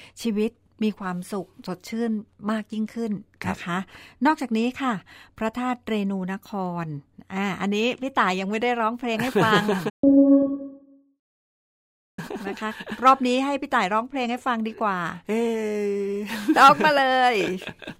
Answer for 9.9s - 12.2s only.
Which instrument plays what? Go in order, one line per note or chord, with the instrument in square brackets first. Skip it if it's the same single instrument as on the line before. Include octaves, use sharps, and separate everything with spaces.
[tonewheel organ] C#4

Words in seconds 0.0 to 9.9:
ชีวิตมีความสุขสดชื่นมากยิ่งขึ้นนะคะนอกจากนี้ค่ะพระธาตุเรนูนครอ่าอันนี้พี่ต่ายยังไม่ได้ร้องเพลงให้ฟัง